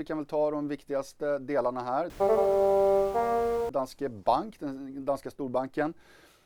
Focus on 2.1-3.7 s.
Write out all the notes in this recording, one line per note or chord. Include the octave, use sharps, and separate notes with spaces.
G3
A3
G3
A#3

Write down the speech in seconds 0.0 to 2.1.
Vi kan väl ta de viktigaste delarna här.